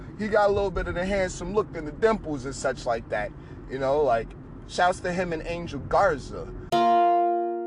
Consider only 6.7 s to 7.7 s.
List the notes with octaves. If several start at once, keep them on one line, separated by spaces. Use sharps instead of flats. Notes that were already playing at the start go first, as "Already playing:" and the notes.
A#3 F4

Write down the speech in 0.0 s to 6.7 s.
He got a little bit of the handsome look and the dimples and such like that. You know, like shouts to him and Angel Garza,